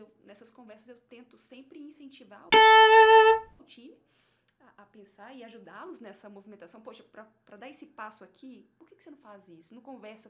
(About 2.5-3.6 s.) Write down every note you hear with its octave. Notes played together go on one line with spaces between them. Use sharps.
A4